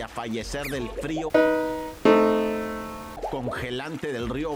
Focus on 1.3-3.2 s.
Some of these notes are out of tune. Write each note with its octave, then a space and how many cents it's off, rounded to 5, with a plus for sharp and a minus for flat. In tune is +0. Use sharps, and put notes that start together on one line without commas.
D#4 +10 B4 -15
A3 +0 C4 +0 D#4 -15